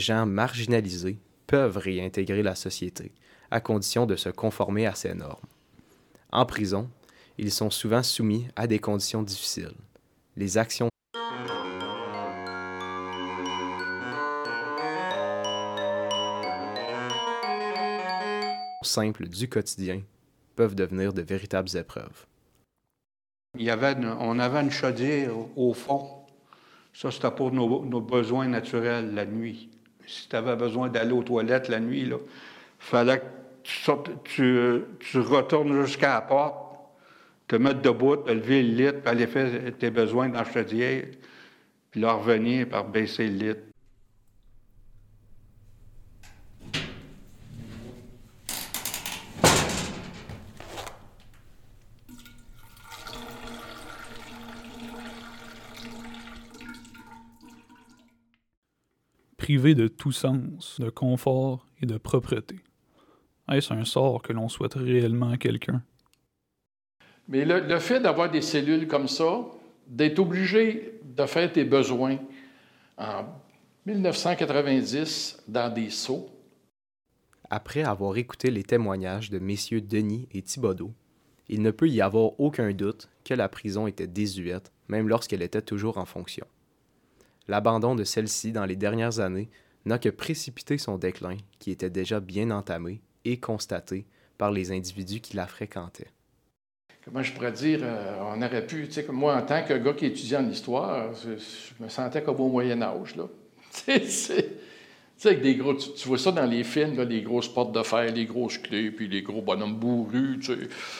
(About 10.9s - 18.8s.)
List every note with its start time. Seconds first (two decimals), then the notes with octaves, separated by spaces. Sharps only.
11.14 A#3 A#4
11.31 B2
11.44 F#2
11.48 G#2 A#4
11.57 F2
11.64 F#2
11.81 G#2 A#4
11.93 A#2
12.03 G#2
12.14 F5
12.25 F#2
12.47 F6
12.81 D6
13.13 B5
13.46 B5
13.79 F#2 F#6
14.00 B2
14.12 D3 F#6
14.45 A#2 F#6
14.61 D3
14.78 D#3 F#5
14.95 F#3
15.11 G#2 D5
15.45 B5
15.77 D5
16.11 B5
16.43 F#2 F#5
16.60 G#2
16.76 A#2 D#5
16.87 A#2
16.93 B2
17.10 A#3 B5
17.27 A#3
17.43 G#3 F#5
17.60 G#3
17.71 F#3
17.76 G#3 F#5
17.98 F#3
18.09 F#5
18.20 G#3
18.42 F#5